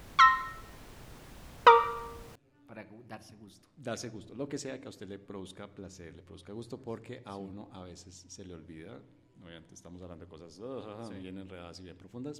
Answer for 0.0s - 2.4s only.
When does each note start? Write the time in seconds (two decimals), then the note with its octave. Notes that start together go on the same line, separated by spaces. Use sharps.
0.19 C6 E6 A#6
1.67 A#4 A#5 D6 D#6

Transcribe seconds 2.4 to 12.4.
Para darse gusto. Darse gusto. Lo que sea que a usted le produzca placer, le produzca gusto, porque a uno a veces se le olvida. Obviamente estamos hablando de cosas ah, bien enredadas y bien profundas.